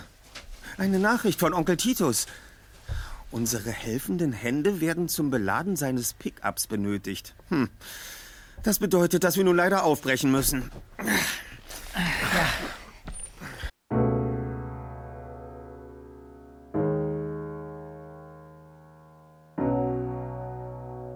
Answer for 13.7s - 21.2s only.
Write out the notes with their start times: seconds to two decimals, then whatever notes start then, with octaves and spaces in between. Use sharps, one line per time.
13.91 C#2 B2 A3
16.74 D#2 D#3 G#3
19.58 B1 B2 F#3 C#4